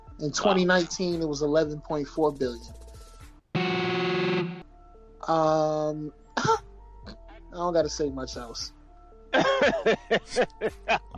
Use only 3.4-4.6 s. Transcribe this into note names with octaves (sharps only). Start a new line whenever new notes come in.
F3 F#4